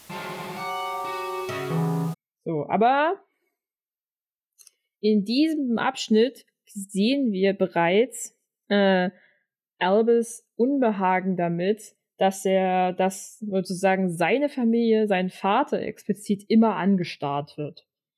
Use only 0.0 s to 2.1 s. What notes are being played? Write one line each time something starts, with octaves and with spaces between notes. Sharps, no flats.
D2 F3 F#3 G#3 C6
F#3 G4 F#5
F#4
C#3 D#5 E5 F6
C3 E3 G#3 B3